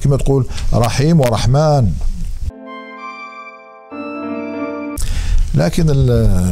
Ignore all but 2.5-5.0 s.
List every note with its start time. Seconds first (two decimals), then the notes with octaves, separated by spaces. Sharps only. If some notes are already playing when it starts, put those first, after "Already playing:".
Already playing: A3 C4
2.67 C6
2.99 D6
3.91 A#3 D4 E6
4.15 E4
4.22 A#3 D4
4.37 D6
4.45 E4
4.53 A#3 D4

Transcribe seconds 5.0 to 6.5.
لكن